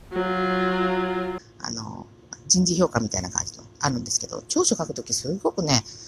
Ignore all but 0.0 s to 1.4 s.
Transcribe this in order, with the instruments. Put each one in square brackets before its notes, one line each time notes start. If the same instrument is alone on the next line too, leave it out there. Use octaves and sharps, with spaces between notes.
[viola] F#3 F4